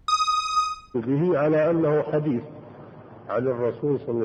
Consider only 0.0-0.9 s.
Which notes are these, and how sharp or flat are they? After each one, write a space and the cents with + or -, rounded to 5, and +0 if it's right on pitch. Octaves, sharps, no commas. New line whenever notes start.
D#6 +10